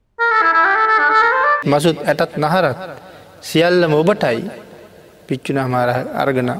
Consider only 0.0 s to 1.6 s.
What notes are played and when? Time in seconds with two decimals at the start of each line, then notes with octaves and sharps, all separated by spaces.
0.19 A#4
0.31 A4
0.42 E4
0.53 E4
0.64 G4
0.75 A4
0.88 A4
0.99 D4
1.10 A4
1.21 A#4
1.32 C5
1.44 D5